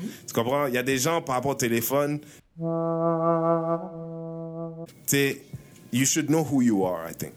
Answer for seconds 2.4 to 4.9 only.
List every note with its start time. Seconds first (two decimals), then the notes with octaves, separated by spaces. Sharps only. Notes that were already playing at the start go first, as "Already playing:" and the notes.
2.56 E3
3.79 F#3
3.90 E3